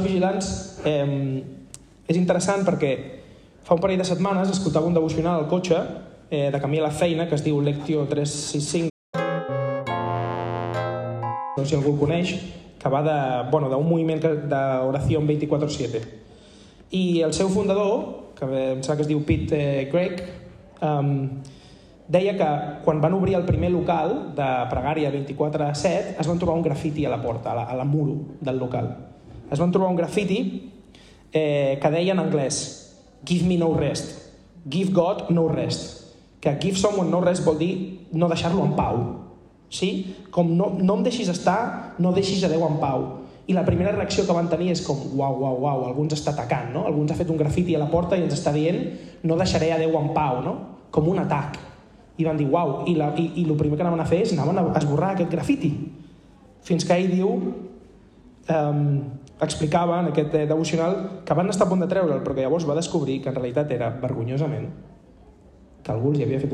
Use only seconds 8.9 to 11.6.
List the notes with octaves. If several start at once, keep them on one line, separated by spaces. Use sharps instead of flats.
E3 C4 G#4 A4 C#5
C3 C#5
F2 A#2 C#5 F5 A5 C6
C4 D#5 E5
G#5 B5 C6